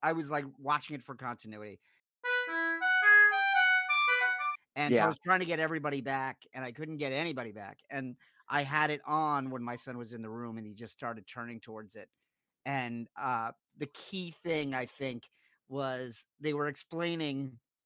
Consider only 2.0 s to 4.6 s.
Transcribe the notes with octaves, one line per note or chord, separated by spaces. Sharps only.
B4
E4
F#5
G#4
G5
F#5
D6
B4
F#5
D6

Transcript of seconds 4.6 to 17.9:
and so I was trying to get everybody back, and I couldn't get anybody back. And I had it on when my son was in the room, and he just started turning towards it. And uh, the key thing I think was they were explaining